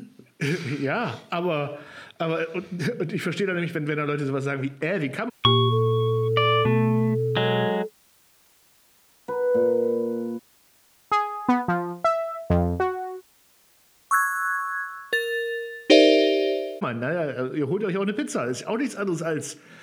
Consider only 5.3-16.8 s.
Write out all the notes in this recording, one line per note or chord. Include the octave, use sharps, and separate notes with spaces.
A#2 G4 C#6
A4
D5
B2 A3
F#3 G#3
B4
A#2
G#4
B3
F3
E5
F2
F#4
C#6 E6 F#6 G#6
A#4 A6
D#4 G4 A#4 C5 D5 E5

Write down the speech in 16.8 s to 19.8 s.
man? Naja, ihr holt euch auch eine Pizza. Ist auch nichts anderes als